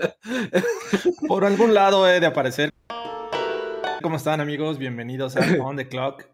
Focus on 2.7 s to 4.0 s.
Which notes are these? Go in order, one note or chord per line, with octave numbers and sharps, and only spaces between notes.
A#3
A4
A3 E4 F#4 G4 A#4 B4
F#5 G#5 A5